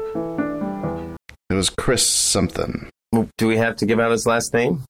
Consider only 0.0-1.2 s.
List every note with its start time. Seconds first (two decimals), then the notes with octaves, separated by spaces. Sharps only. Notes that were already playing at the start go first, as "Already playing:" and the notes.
Already playing: A4
0.15 E3
0.38 D4
0.61 G3
0.83 E2